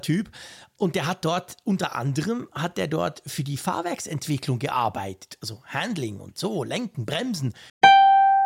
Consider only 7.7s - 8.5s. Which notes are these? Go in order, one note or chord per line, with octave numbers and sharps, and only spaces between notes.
G5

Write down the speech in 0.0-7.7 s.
Typ. Und der hat dort, unter anderem, hat der dort für die Fahrwerksentwicklung gearbeitet. Also Handling und so, Lenken, Bremsen